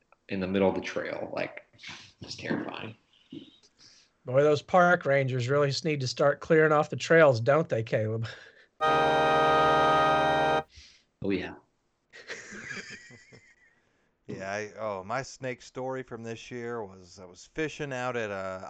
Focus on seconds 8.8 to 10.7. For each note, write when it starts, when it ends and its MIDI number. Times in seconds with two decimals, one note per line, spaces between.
8.81 10.59 39
8.81 10.59 49
8.81 10.59 70
8.81 10.59 75
8.81 10.59 79
8.81 10.59 87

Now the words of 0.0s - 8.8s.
in the middle of the trail. Like, it's terrifying. boy, those park rangers really just need to start clearing off the trails, don't they, Caleb?